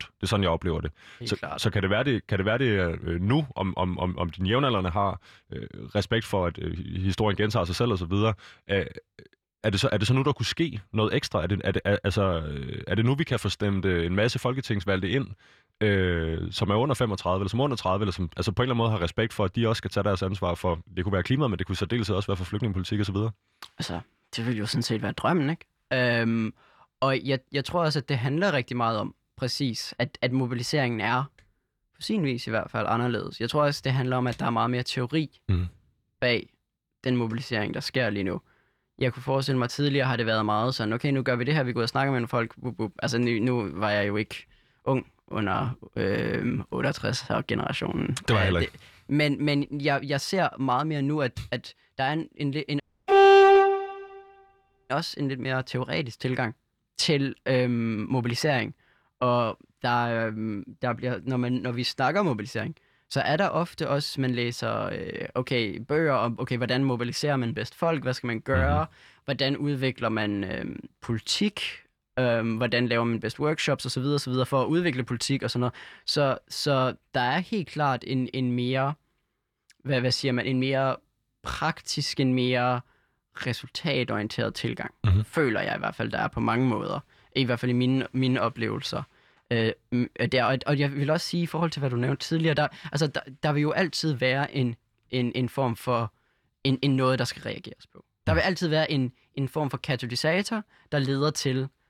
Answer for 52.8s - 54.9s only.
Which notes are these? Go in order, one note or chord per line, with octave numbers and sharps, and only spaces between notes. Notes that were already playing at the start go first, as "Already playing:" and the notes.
G4